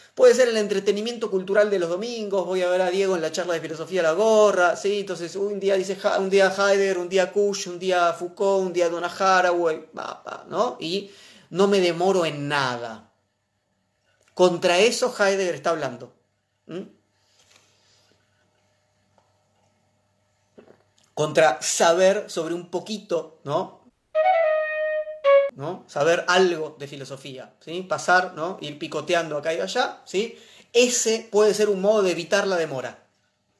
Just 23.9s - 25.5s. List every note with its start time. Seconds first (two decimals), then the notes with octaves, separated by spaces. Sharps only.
24.15 D#5
24.24 F#5
24.33 E5
24.43 D#5
25.24 C#5